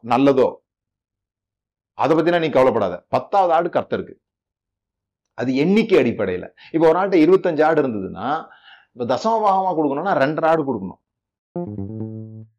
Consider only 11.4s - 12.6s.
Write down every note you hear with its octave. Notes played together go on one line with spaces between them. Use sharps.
F3
G#2
G2
A2
A2